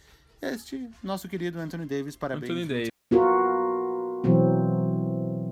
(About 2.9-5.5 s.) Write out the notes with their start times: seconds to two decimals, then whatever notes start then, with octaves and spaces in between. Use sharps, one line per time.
3.11 B3 F4 F#4 A#4
4.24 B2 E3 F#3 C4